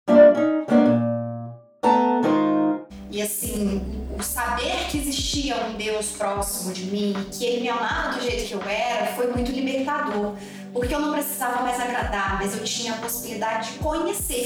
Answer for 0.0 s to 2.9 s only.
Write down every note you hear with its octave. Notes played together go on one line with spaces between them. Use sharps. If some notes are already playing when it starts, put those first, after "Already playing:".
G3 A#3 D4 F4 D5 E5
C#4 D#4
G3 G#3 A#3 B3 C#4 D4
A#2
A3 B3 A4 A5 A#5
D#3 G#3 D#4 F4 A#4 C5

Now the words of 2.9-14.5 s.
E assim, o saber que existia um Deus próximo de mim, que ele me amava do jeito que eu era, foi muito libertador. Porque eu não precisava mais agradar, mas eu tinha a possibilidade de conhecer.